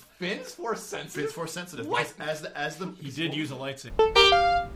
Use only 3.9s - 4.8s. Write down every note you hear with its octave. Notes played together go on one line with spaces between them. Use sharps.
A4
G4 A#4
F5